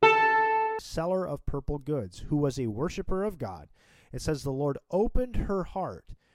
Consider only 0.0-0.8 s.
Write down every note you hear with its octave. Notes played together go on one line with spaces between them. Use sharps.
A4